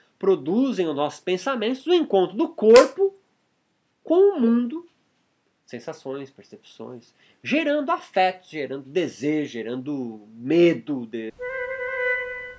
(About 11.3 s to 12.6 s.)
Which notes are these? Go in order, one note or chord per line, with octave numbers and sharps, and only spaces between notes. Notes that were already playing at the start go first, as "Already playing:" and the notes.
B4
C5
B4
C5
B4
C5
B4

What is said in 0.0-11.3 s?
Produzem os nossos pensamentos do encontro do corpo com o mundo, sensações, percepções, gerando afetos, gerando desejo, gerando medo,